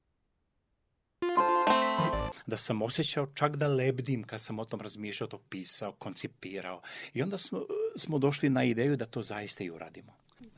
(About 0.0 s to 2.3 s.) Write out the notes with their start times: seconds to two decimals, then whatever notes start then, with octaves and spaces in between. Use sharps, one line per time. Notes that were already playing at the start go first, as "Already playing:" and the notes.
1.22 F4
1.37 C5 A5 C6
1.67 A3 C4
1.82 B6
1.97 D#3 F3 B5
2.13 G#1 D5